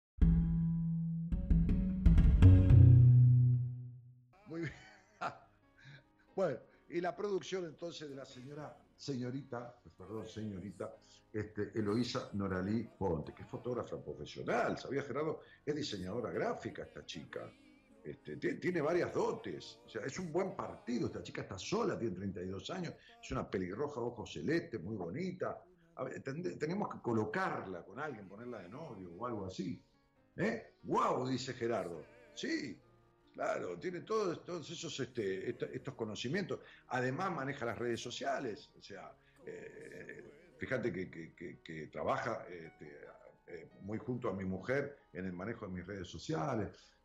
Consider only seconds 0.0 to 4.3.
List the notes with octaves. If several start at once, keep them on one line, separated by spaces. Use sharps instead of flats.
E3
F#3
E3
F#3
E3
E3
D3
F#2
B2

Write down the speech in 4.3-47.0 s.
muy bien. Bueno, y la producción entonces de la señora, señorita, perdón, señorita, este, Eloísa Noralí Ponte, que es fotógrafa profesional, ¿sabía Gerardo? Es diseñadora gráfica esta chica. Este, ti- tiene varias dotes. O sea, es un buen partido. Esta chica está sola, tiene 32 años. Es una pelirroja, ojos celestes, muy bonita. Tenemos que colocarla con alguien, ponerla de novio o algo así. ¿Eh? ¡Wow! Dice Gerardo. Sí, claro, tiene todos, esos este, est- estos conocimientos. Además, maneja las redes sociales. O sea, eh, fíjate que, trabaja este, eh, muy junto a mi mujer en el manejo de mis redes sociales.